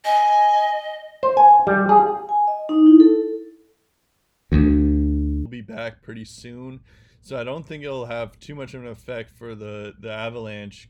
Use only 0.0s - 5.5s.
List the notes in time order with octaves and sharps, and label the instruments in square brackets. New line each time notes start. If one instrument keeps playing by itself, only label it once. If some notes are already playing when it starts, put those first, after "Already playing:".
[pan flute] D#5 [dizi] G#5
[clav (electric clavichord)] C5
G#5
G3
G#4
[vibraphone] G#5
D#5
D#4
E4
A4
[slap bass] D2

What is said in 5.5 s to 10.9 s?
be back pretty soon, so I don't think it'll have too much of an effect for the the Avalanche